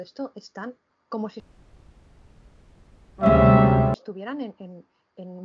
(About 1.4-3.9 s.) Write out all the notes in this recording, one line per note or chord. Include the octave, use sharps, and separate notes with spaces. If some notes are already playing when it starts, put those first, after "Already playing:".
D2 C3 G3 G#3 C#4 E5